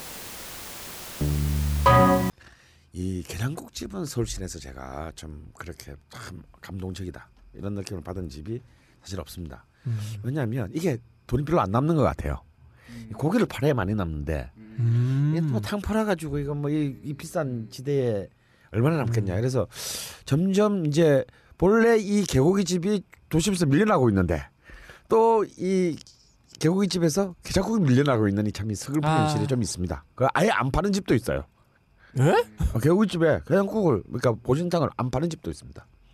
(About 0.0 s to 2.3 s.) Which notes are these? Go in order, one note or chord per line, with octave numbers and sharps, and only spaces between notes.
D2
F#2 B2 C#4 B5 D#6
F#3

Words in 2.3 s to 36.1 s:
이 게장국집은 서울 시내에서 제가 좀 그렇게 참 감동적이다 이런 느낌을 받은 집이 사실 없습니다. 음. 왜냐하면 이게 돈이 별로 안 남는 것 같아요. 이 고기를 팔아야 많이 남는데 음. 이게 뭐탕 팔아가지고 이거 뭐이 비싼 지대에 얼마나 남겠냐. 그래서 점점 이제 본래 이 개고기 집이 도심에서 밀려나고 있는데 또 이 개고기 집에서 게장국이 밀려나고 있는 이참이 서글픈 아. 현실이 좀 있습니다. 그 아예 안 파는 집도 있어요. 예? 어, 개고기 집에 게장국을 그러니까 보신탕을 안 파는 집도 있습니다.